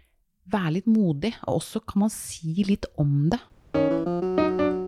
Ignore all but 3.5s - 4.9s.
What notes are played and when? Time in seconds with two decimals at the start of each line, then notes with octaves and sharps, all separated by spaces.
3.74 D#3 C#4
3.90 E3
4.06 F3
4.22 F#3
4.38 D#4
4.59 D4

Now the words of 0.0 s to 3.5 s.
være litt modig, og også kan man si litt om det.